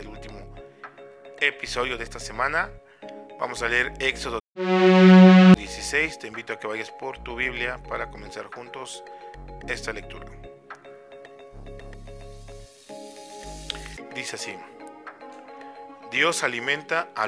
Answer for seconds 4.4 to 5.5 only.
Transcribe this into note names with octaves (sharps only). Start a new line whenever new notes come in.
F#3